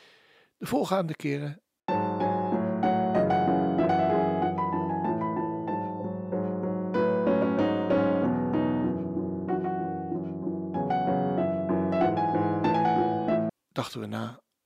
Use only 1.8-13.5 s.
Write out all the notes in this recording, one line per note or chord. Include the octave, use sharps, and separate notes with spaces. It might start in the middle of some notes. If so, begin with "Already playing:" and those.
G#2 F#3 A5
G#2 F#3 G#5
A2 F#3
A2 F#3 F#5
F#2 C#3 E3 D#5
F#5
F#2 C#3 E3
F#2 E3 E5
F#5
E5
F#2 E3 G#4
F#2 E3 F#5
B5
F#2 E3 A5
G#5
A2 E3 A5
B5
A2 E3 A5
G#2 F#3 A5
G#2 F#3
G#2 F#3
G#2 F#3
A2 F#3 B4
A2 F#3 C#4
C#4
G#2 F#3 D#4
G#2 F#3 C#4
E2 B2 F#3
E2 B2 F#3 D#4
F#2 E3
F#2 E3
F#2 F#4
E3
F#4
F#2 E3
F#2 E3
F#2 E3
E2 C#3 F#3 G#5
F#5
E2 C#3 F#3
F#2 E3 E5
F#2 E3
E5
G#2 E3 F#5
G#5
G#2 E3
A2 E3 A5
G#5
F#5
A2 E3
A2 E3 E5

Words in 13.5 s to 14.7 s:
dachten we na